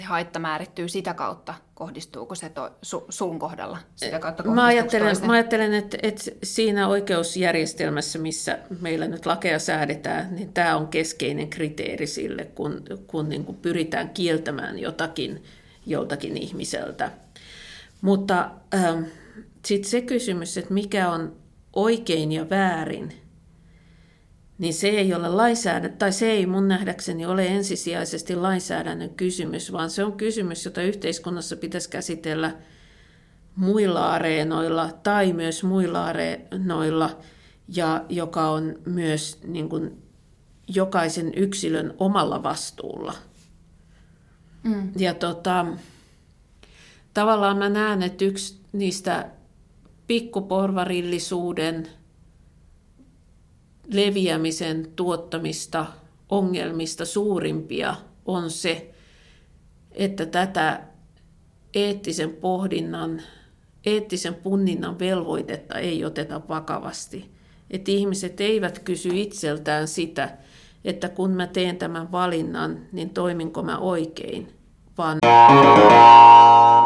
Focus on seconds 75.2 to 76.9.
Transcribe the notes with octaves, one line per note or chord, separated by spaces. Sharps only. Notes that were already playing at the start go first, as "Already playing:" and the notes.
A#2
C#3
A#2
G#2
A#2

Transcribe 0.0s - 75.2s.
haitta määrittyy sitä kautta, kohdistuuko se to, su, sun kohdalla? Sitä kautta mä ajattelen, mä ajattelen että, että siinä oikeusjärjestelmässä, missä meillä nyt lakeja säädetään, niin tämä on keskeinen kriteeri sille, kun, kun niin kuin pyritään kieltämään jotakin joltakin ihmiseltä. Mutta ähm, sitten se kysymys, että mikä on oikein ja väärin, niin se ei ole lainsäädäntö, tai se ei mun nähdäkseni ole ensisijaisesti lainsäädännön kysymys, vaan se on kysymys, jota yhteiskunnassa pitäisi käsitellä muilla areenoilla tai myös muilla areenoilla, ja joka on myös niin kuin, jokaisen yksilön omalla vastuulla. Mm. Ja tota, tavallaan mä näen, että yksi niistä pikkuporvarillisuuden leviämisen tuottamista ongelmista suurimpia on se, että tätä eettisen pohdinnan, eettisen punninnan velvoitetta ei oteta vakavasti. Että ihmiset eivät kysy itseltään sitä, että kun mä teen tämän valinnan, niin toiminko mä oikein, vaan